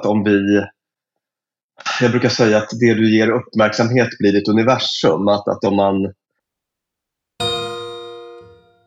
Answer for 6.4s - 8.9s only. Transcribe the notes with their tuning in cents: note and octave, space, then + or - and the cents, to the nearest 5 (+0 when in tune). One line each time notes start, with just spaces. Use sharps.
F4 +0 A#4 +30 D#6 -10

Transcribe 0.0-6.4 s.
om vi jag brukar säga att det du ger uppmärksamhet blir ditt universum. Att, att om man